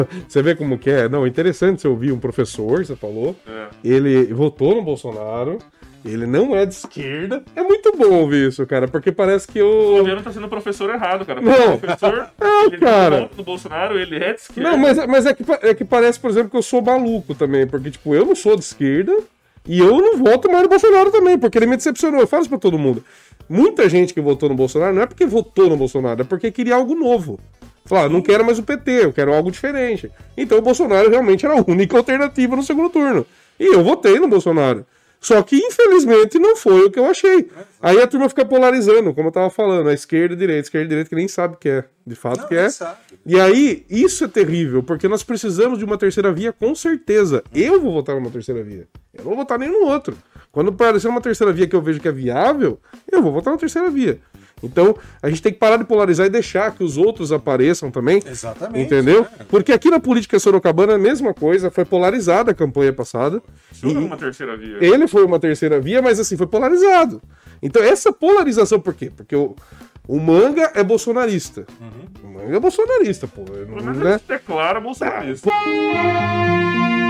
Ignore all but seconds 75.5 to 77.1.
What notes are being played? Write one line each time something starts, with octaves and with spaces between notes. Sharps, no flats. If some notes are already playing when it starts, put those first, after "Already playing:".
Already playing: G#4
D#4
G#2 F4
G#2
F3
A#3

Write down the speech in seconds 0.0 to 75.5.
Você vê como que é? Não, interessante você ouvir um professor, você falou. É. Ele votou no Bolsonaro. Ele não é de esquerda. É muito bom ouvir isso, cara, porque parece que o. O governo tá sendo professor errado, cara. Não. O professor. Não, ele cara. do Bolsonaro, ele é de esquerda. Não, mas, mas é, que, é que parece, por exemplo, que eu sou maluco também, porque, tipo, eu não sou de esquerda e eu não voto mais no Bolsonaro também, porque ele me decepcionou. Eu falo isso pra todo mundo. Muita gente que votou no Bolsonaro não é porque votou no Bolsonaro, é porque queria algo novo. Falar, ah, não quero mais o PT, eu quero algo diferente. Então o Bolsonaro realmente era a única alternativa no segundo turno. E eu votei no Bolsonaro. Só que, infelizmente, não foi o que eu achei. Aí a turma fica polarizando, como eu tava falando, a esquerda e a direita, a esquerda e a direita que nem sabe o que é, de fato não, que é. Sabe. E aí, isso é terrível, porque nós precisamos de uma terceira via com certeza. Eu vou votar numa terceira via. Eu não vou votar nem no outro. Quando aparecer uma terceira via que eu vejo que é viável, eu vou votar na terceira via. Então, a gente tem que parar de polarizar e deixar que os outros apareçam também. Exatamente. Entendeu? né? Porque aqui na política sorocabana é a mesma coisa, foi polarizada a campanha passada. Senhor é uma terceira via. Ele foi uma terceira via, mas assim, foi polarizado. Então, essa polarização, por quê? Porque o, o manga é bolsonarista. O manga é bolsonarista, pô. Pelo Não, menos né? ele declara bolsonarista.